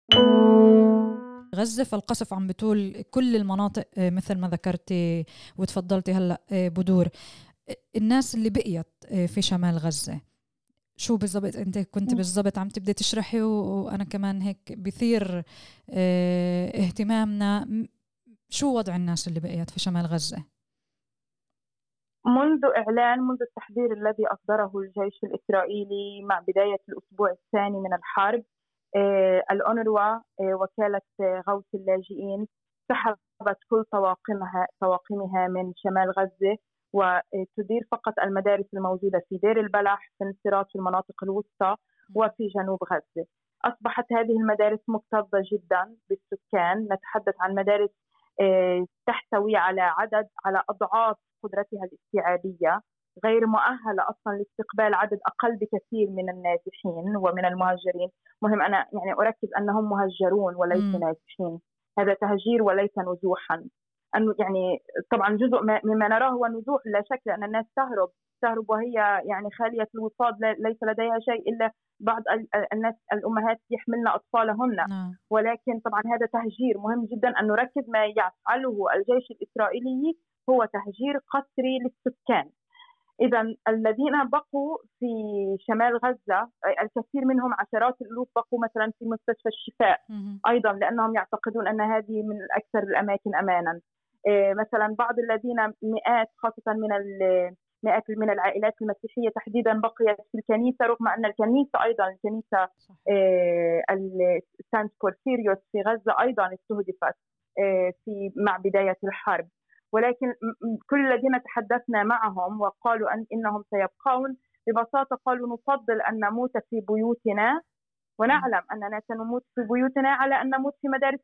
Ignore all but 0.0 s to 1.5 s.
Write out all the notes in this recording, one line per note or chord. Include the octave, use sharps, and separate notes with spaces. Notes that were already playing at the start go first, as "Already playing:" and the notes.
A3 B3 F#7